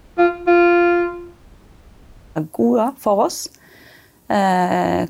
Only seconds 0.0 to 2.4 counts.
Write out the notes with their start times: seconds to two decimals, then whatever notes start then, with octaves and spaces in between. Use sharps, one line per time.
0.18 F4
0.47 F4